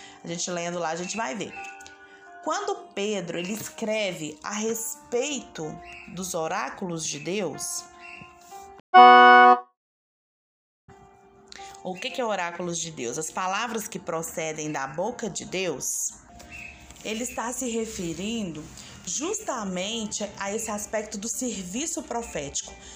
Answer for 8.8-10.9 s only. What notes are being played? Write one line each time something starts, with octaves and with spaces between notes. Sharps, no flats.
B3 F#4 F#5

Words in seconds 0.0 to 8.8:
A gente lendo lá, a gente vai ver. Quando Pedro ele escreve a respeito dos oráculos de Deus,